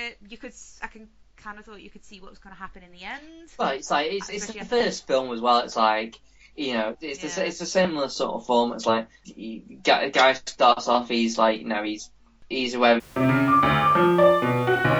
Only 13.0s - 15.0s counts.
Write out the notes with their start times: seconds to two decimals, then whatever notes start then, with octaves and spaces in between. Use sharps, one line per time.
13.16 C3
13.29 C#3
13.48 D6
13.63 D2
13.81 D6
13.95 F3
14.18 D5
14.42 B2
14.67 F#4
14.84 B1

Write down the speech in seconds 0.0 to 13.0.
it. You could, I can kind of thought you could see what was going to happen in the end. Well, it's like it's, it's the first film as well. It's like you know, it's Yeah. the, it's a similar sort of form. It's like you, guy, a guy starts off. He's like you know he's he's whoever